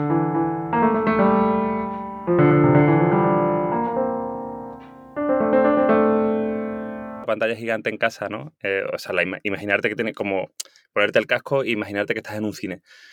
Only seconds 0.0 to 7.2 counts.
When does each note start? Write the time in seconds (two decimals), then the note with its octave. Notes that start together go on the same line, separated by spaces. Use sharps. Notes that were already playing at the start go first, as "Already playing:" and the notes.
Already playing: D3
0.10 E3
0.34 E3
0.73 A#3
0.82 A3
0.94 A3
1.07 A3
1.19 G3
2.27 F3
2.39 D3
2.51 D3
2.64 C3
2.75 D3
2.87 E3
2.99 F3
3.12 G3
3.24 D4
3.72 A#3
3.87 A#3
3.96 C4
5.16 D4
5.29 C4
5.40 A3
5.53 C4
5.64 D4
5.77 C4
5.89 A3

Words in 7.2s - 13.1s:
pantalla gigante en casa, ¿no? Eh, o sea, imaginarte que tienes como ponerte el casco e imaginarte que estás en un cine.